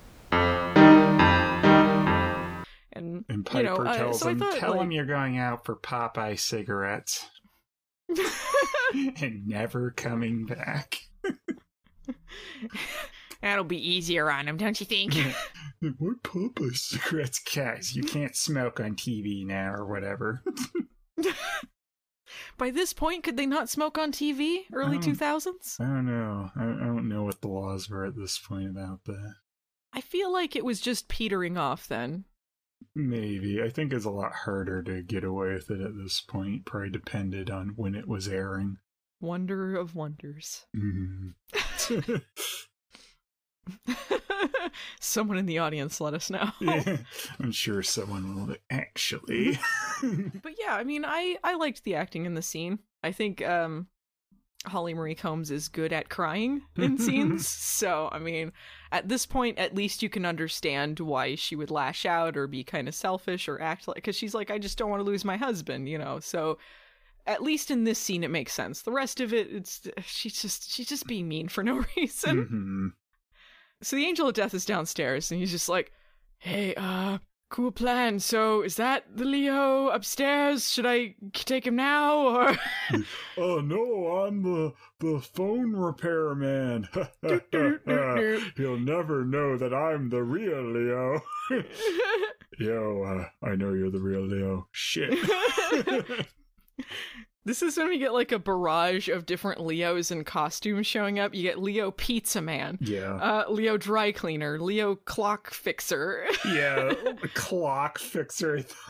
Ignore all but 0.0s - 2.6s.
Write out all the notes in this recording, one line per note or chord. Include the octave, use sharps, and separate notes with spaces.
F2
D#3 G3 D#4
F2
D#3 G3 D#4
F2